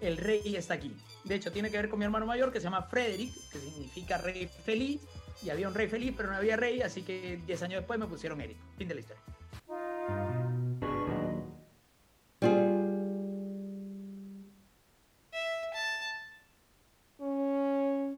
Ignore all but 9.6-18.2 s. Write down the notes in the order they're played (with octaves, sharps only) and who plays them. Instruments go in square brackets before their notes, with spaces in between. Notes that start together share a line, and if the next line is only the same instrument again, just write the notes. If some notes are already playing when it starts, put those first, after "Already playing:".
[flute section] D#4 F4
[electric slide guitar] G2
B2
[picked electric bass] G1 B2 [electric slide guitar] D4 G#4 B4 [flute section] C#6
[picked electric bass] D#2 A#2 F#3 [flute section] D#5
[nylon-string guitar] G3 F4 G#4
[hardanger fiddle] E5
A5
[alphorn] C#4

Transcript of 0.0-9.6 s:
el rey está aquí. De hecho, tiene que ver con mi hermano mayor que se llama Frederick, que significa rey feliz. Y había un rey feliz, pero no había rey, así que 10 años después me pusieron Eric. Fin de la historia.